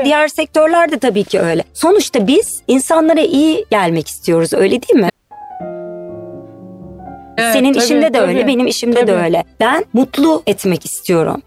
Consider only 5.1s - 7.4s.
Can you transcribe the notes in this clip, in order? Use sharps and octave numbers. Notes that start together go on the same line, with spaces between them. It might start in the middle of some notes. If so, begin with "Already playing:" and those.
G#5
G5
F#5
F3 D#5 F5
A3
A2
C#3
F#3
C#2
F#5
C#3 F5 G5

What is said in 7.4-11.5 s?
Evet, Senin tabii, işinde de tabii. öyle, benim işimde de Tabii. öyle. Ben mutlu etmek istiyorum.